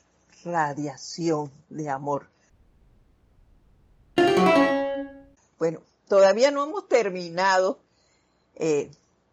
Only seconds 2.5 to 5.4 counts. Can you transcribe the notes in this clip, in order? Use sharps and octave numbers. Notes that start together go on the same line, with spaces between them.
F4
G4
F#3
E4
C#4